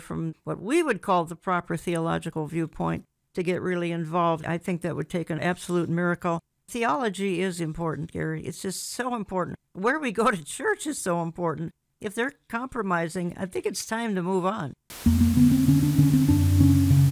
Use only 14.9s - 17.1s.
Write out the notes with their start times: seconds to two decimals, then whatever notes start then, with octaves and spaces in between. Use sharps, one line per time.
15.06 F2 A#3
15.21 A#3
15.37 D3 B3
15.52 C4
15.68 D3 C#4
15.83 D4
15.98 D3 C#4
16.13 C4
16.29 F#2 D4
16.60 C#3 C#4
16.90 C#3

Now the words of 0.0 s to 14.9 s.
from what we would call the proper theological viewpoint to get really involved. I think that would take an absolute miracle. Theology is important, Gary. It's just so important. Where we go to church is so important. If they're compromising, I think it's time to move on.